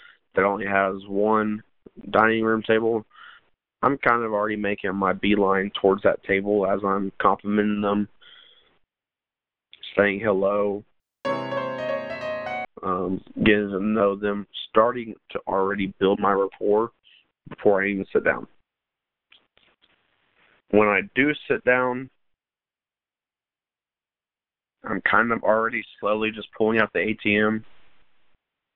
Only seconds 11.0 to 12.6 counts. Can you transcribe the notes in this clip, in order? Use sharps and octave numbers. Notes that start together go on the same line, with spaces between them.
C3 E3 G#3 C4 E4 C#5
C#5
C5
D#5
C#5
E5
D#5
F#5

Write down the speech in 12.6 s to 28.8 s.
um, getting to know them, starting to already build my rapport before I even sit down. When I do sit down, I'm kind of already slowly just pulling out the ATM